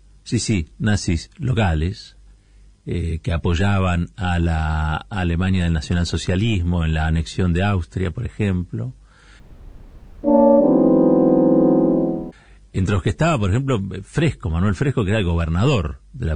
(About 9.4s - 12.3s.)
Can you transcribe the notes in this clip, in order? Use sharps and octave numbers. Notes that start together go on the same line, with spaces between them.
A#3 D4 C#5
E3 F#3 G#3 B3 C4 D#4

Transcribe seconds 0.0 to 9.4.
sí, sí, nazis locales, eh, que apoyaban a la Alemania del nacionalsocialismo en la anexión de Austria, por ejemplo,